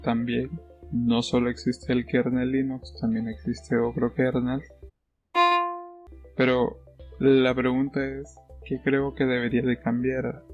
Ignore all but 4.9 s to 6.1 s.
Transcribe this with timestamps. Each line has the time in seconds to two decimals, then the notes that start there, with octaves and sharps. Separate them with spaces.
5.36 F4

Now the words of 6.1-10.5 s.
Pero la pregunta es, ¿qué creo que debería de cambiar?